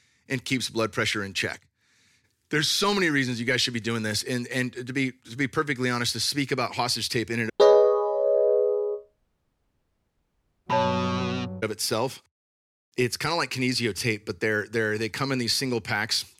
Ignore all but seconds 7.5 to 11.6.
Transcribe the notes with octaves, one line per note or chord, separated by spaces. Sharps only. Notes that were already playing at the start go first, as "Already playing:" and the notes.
G#4 B4 C#5 D#5
G2 B2 F#3 C#5 A5 B5